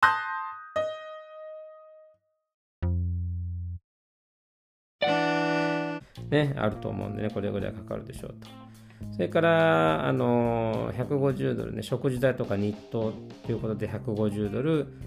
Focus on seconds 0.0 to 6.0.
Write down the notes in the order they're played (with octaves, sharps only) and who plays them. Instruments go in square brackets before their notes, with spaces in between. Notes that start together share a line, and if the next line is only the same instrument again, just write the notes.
[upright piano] A5 C6 D#6 F#6 G6 A#6
D#5
[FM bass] F2
[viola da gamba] E3 D4 [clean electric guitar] D5 F#5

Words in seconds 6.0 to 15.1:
ね、あると思うんでね、これぐらいかかるでしょうと。それから、あの、150ドルね、食事代とか日当 ということで150ドル